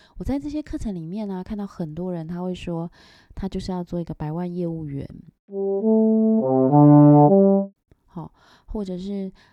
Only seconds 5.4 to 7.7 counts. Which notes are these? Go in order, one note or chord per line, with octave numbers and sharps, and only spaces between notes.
G3
A3
C3
D3
G3